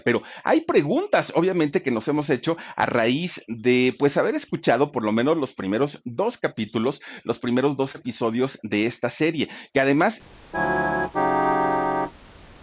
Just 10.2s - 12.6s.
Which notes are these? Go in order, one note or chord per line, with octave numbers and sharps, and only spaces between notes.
D2 F3 F#3 E4 G#5
C#3 F#3 D#4 G4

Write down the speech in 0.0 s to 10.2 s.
Pero hay preguntas, obviamente, que nos hemos hecho a raíz de, pues, haber escuchado por lo menos los primeros dos capítulos, los primeros dos episodios de esta serie, que además